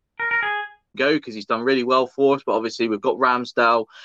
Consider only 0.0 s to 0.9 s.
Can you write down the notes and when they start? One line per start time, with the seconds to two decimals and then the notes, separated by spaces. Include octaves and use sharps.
0.20 A#4
0.31 A#4
0.43 G#4